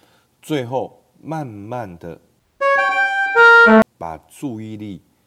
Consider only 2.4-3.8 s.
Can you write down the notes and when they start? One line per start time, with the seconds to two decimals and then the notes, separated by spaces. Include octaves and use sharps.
2.61 C#5
2.78 G5
2.90 G5
3.36 A#4
3.67 A3